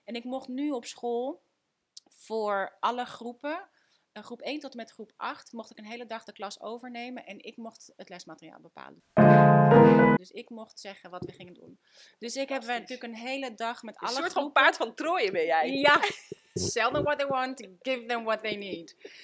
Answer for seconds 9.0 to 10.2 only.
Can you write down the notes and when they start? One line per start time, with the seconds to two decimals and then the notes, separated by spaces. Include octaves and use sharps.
9.17 D3 F3 G#3 D#5
9.71 E3 G#3 B3 A#4
9.99 B4